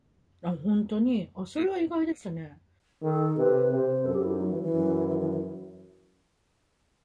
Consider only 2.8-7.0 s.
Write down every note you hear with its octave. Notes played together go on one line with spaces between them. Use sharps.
D#3 A4
C3 B4
C3 C5
F#2 A4
G4
E4
D#4
F#3
E3
E3
F#2
E3
E3
E3